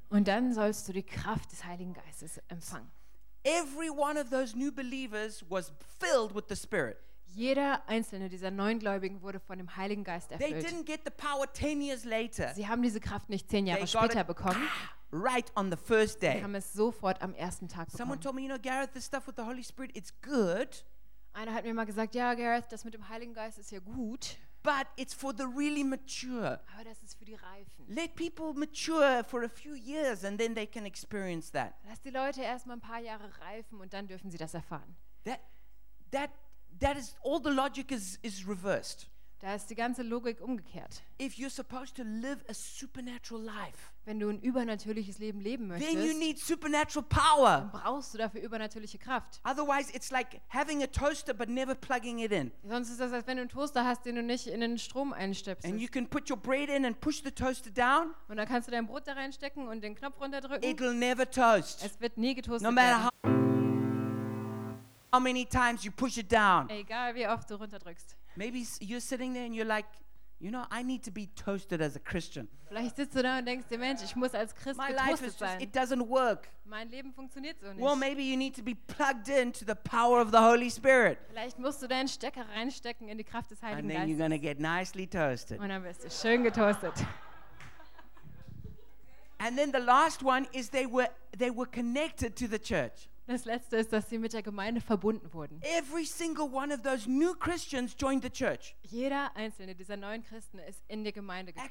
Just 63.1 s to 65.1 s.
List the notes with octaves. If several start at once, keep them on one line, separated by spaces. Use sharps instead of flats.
A2 C3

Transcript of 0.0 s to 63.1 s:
Und dann sollst du die Kraft des Heiligen Geistes empfangen. Every one of those new believers was filled with the Spirit. Jeder einzelne dieser Neugläubigen wurde von dem Heiligen Geist They erfüllt. didn't get the power 10 years later. Sie haben diese Kraft nicht zehn They Jahre got später it bekommen. right on the first Sie day. haben es sofort am ersten Tag Someone bekommen. told me, you know, Gareth, this stuff with the Holy Spirit, it's good, Einer hat mir mal gesagt, ja, Gareth, das mit dem Heiligen Geist ist ja gut, but it's for the really mature. aber das ist für die Reifen. Let people mature for a few years and then they can experience that. Lass die Leute erst mal ein paar Jahre reifen und dann dürfen sie das erfahren. That that that is all the logic is is reversed. Da ist die ganze Logik umgekehrt. If you're supposed to live a supernatural life, Wenn du ein übernatürliches Leben leben then you möchtest, need supernatural power. brauchst du dafür übernatürliche Kraft. Otherwise, it's like having a toaster but never plugging it in. Sonst ist das, als wenn du einen Toaster hast, den du nicht in den Strom And you can put your bread in and push the toaster down, Und dann kannst du dein Brot da reinstecken und den Knopf runterdrücken. it'll never toast. Es wird nie getoastet No matter werden.